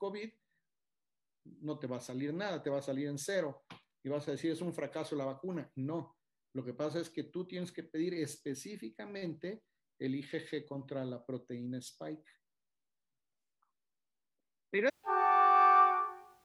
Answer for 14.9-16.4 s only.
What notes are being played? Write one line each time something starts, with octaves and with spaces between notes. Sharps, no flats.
F#4 G#4 G5 A5 D6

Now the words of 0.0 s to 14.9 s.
COVID, no te va a salir nada, te va a salir en cero y vas a decir, es un fracaso la vacuna. No, lo que pasa es que tú tienes que pedir específicamente el IgG contra la proteína Spike. ¿Pero